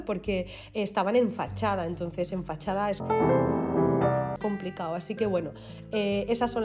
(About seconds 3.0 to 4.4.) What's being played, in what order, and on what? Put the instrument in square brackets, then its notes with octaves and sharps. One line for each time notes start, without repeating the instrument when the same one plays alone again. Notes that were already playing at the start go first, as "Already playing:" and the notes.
Already playing: [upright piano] F1
A4
E2 C3 E3 G3
C5
F1
E2 C3 E3 G3
C2 D5